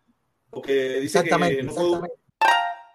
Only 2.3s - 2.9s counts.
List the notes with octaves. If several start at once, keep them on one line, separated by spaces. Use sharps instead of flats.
F5 G5 A5 A#5